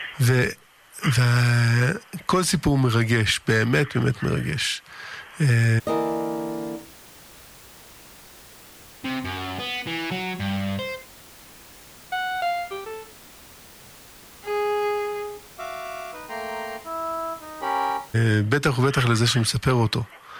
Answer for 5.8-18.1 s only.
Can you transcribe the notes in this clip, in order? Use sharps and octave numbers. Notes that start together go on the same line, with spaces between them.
D3 E3 A#3 D#5
C3
F#2
B3
E3
F#3
G2
C5
F#5
F5
G4
A4
G#4
F#4 E5 F5 D6
D#4 B4
A3 A#3 G5 A#5 C6
E4
D#4
C#4 G4 A#4 B5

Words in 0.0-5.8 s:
וכל סיפור מרגש, באמת באמת מרגש. אה,